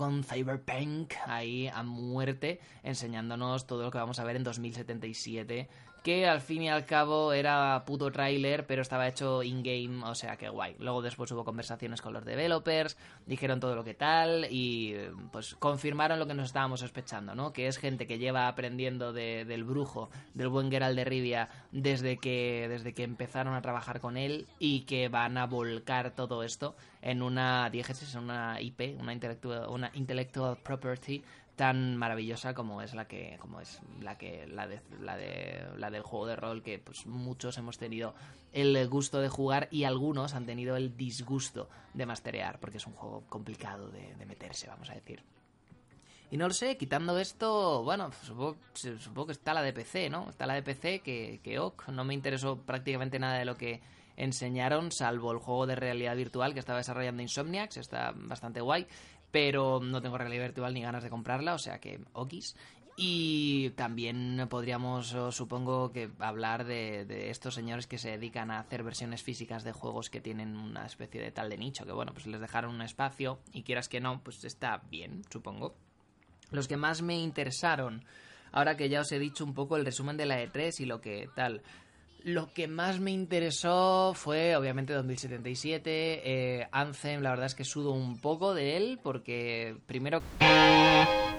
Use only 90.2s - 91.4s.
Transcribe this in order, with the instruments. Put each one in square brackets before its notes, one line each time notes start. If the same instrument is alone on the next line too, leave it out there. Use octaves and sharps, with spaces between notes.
[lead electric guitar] D#3 [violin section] D#4 C5 G#5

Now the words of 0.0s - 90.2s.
con Cyberpunk ahí a muerte, enseñándonos todo lo que vamos a ver en 2077, que al fin y al cabo era puto tráiler, pero estaba hecho in-game, o sea que guay. Luego después hubo conversaciones con los developers, dijeron todo lo que tal, y pues confirmaron lo que nos estábamos sospechando, ¿no? Que es gente que lleva aprendiendo de, del brujo, del buen Geralt de Rivia, desde que, desde que empezaron a trabajar con él, y que van a volcar todo esto en una, es una IP, una una intellectual property tan maravillosa como es la que como es la que la de la de la del juego de rol que pues muchos hemos tenido el gusto de jugar y algunos han tenido el disgusto de masterear porque es un juego complicado de, de meterse vamos a decir y no lo sé, quitando esto, bueno, supongo, supongo, que está la de PC, ¿no? Está la de PC que, que ok, no me interesó prácticamente nada de lo que enseñaron, salvo el juego de realidad virtual que estaba desarrollando Insomniacs, está bastante guay, pero no tengo realidad virtual ni ganas de comprarla, o sea que okis. Y también podríamos, supongo, que hablar de, de, estos señores que se dedican a hacer versiones físicas de juegos que tienen una especie de tal de nicho, que bueno, pues les dejaron un espacio y quieras que no, pues está bien, supongo. Los que más me interesaron, ahora que ya os he dicho un poco el resumen de la E3 y lo que tal. Lo que más me interesó fue, obviamente, 2077. Eh, Anthem, la verdad es que sudo un poco de él, porque primero